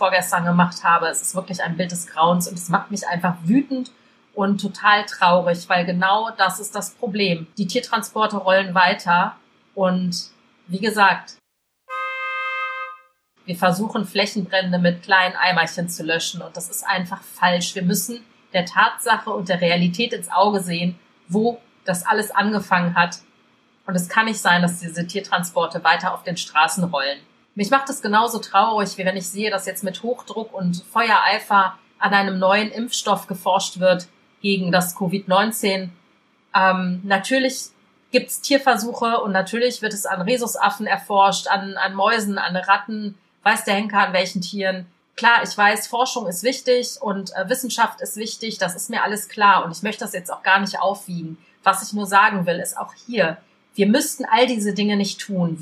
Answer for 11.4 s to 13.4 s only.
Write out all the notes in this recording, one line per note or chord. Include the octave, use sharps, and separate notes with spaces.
C5 D#6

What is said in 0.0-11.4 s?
vorgestern gemacht habe, es ist wirklich ein Bild des Grauens und es macht mich einfach wütend und total traurig, weil genau das ist das Problem. Die Tiertransporte rollen weiter und wie gesagt,